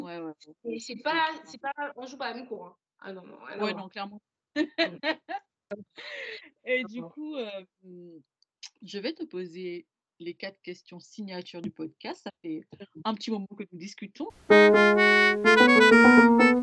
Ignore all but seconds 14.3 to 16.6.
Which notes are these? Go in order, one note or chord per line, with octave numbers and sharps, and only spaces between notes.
G#3 D#4
G#3 F4
F#4
A3 F4
B4
B3
C#5
A3 B4
A#3 A#4
B3
A#3
B3 A4